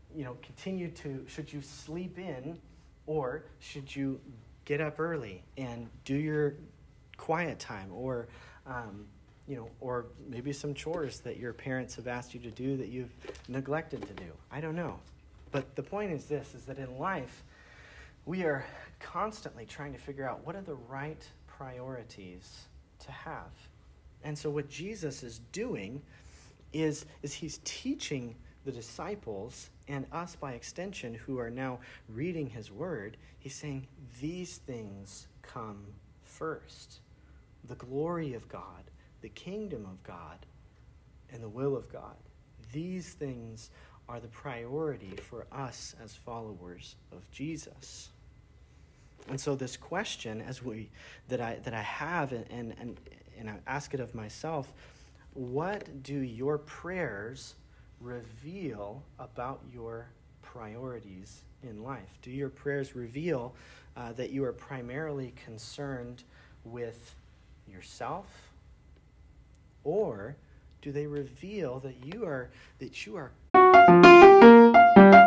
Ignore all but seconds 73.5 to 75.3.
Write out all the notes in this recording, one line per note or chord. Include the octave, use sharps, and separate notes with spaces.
F#4
F5
F3
F4
G4
A#3
F5
G3
F5